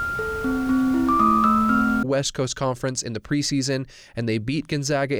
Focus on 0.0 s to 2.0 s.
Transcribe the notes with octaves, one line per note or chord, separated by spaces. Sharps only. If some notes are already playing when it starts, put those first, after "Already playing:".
Already playing: F6
A4
C4
C4
E4
D6
A3 D#6
A3 E6
C4 F6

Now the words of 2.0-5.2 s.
West Coast Conference in the preseason, and they beat Gonzaga